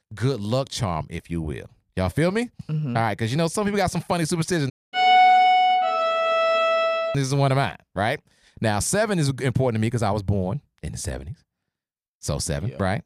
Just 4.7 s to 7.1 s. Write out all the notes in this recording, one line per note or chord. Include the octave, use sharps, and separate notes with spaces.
F#5
E5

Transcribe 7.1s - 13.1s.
This is one of mine, right? Now seven is important to me because I was born in the 70s. So seven, right?